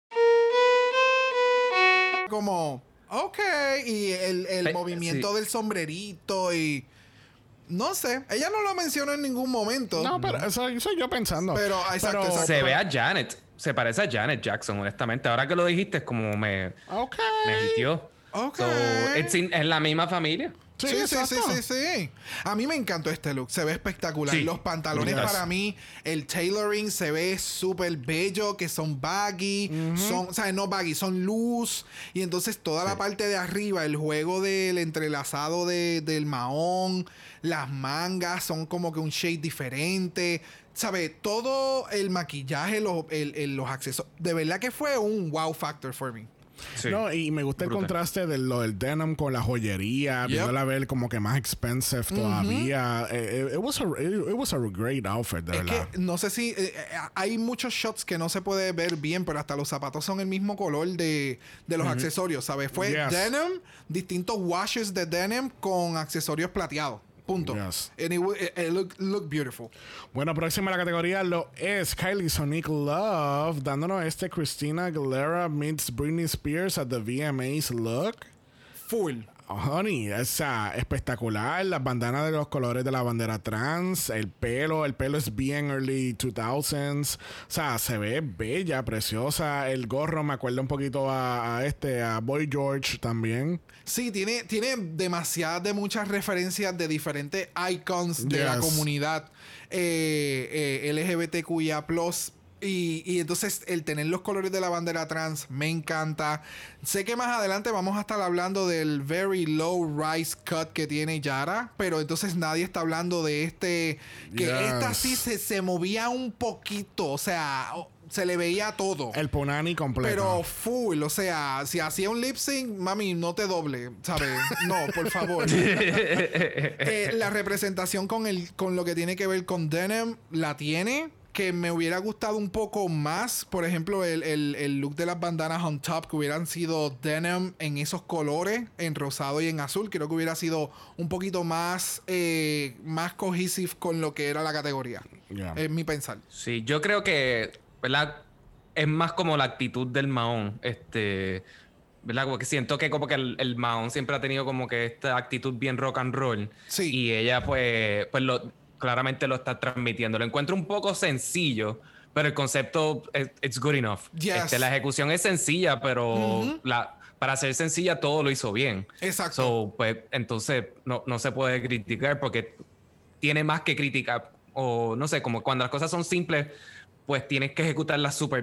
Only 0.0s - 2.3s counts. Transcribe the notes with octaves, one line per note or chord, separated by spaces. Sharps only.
A#4
B4
C5
B4
F#4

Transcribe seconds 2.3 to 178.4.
como, ok, y el, el movimiento sí. del sombrerito y... No sé, ella no lo mencionó en ningún momento. No, pero eso soy yo pensando. Pero, exacto, exacto. Se ve a Janet. Se parece a Janet Jackson, honestamente. Ahora que lo dijiste, es como me, Ok. me hitió. Ok. So, es la misma familia. Sí, Sí, sí, sí, exacto. sí, sí. A mí me encantó este look. Se ve espectacular. Sí. Los pantalones para mí, el tailoring se ve súper bello, que son baggy, son, o sea, no baggy, son loose. Y entonces toda la parte de arriba, el juego del entrelazado de- del mahón, las mangas son como que un shade diferente. ¿Sabe? Todo el maquillaje, los, el- el- los accesorios. De verdad que fue un wow factor for me. Sí. No, y me gusta el contraste de lo del denim con la joyería, viéndola ver como que más expensive todavía. Eh, eh, it, was a, it, it was a great outfit, de Es verdad. que no sé si eh, eh, hay muchos shots que no se puede ver bien, pero hasta los zapatos son el mismo color de, de los accesorios, ¿sabes? Fue Yes. denim, distintos washes de denim con accesorios plateados. Punto. Yes. And it, it- it look, look beautiful. Bueno, próxima a la categoría lo es Kylie Sonic Love, dándonos este Christina Aguilera meets Britney Spears at the VMAs look. Full. Honey, o sea, espectacular. Las bandanas de los colores de la bandera trans, el pelo, el pelo es bien early 2000s. O sea, se ve bella, preciosa. El gorro me acuerda un poquito a, a este, a Boy George también. Sí, tiene, tiene demasiadas de muchas referencias de diferentes icons de la comunidad eh, eh, LGBTQIA. Y, y entonces el tener los colores de la bandera trans me encanta. Sé que más adelante vamos a estar hablando del very low rise cut que tiene Yara, pero entonces nadie está hablando de este. Que Yes. esta sí se, se movía un poquito, o sea, se le veía todo. El punani completo. Pero full, o sea, si hacía un lip sync, mami, no te doble, ¿sabes? No, por favor. Eh, la representación con el con lo que tiene que ver con denim la tiene. Que me hubiera gustado un poco más, por ejemplo, el, el- el look de las bandanas on top, que hubieran sido denim en esos colores, en rosado y en azul. Creo que hubiera sido un poquito más, eh, más cohesive con lo que era la categoría. Yeah. Es mi pensar. Sí, yo creo que, ¿verdad? Es más como la actitud del Mahón. Este. ¿Verdad? Como que siento que como que el, el Mahón siempre ha tenido como que esta actitud bien rock and roll. Sí. Y ella, pues, pues lo, claramente lo está transmitiendo. Lo encuentro un poco sencillo, pero el concepto es it's good enough. Yes. Este, la ejecución es sencilla, pero la, para ser sencilla todo lo hizo bien. Exacto. So, pues, entonces no, no se puede criticar porque tiene más que criticar. O no sé, como cuando las cosas son simples, pues tienes que ejecutarlas súper